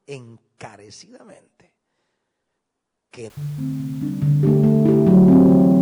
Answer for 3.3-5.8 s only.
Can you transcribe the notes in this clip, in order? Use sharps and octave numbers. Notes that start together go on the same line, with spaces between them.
D3
A3 C4
C3
G3 D4
D3
A3 D4 G4
A3
E4 G4
F#3
C4 G4
E3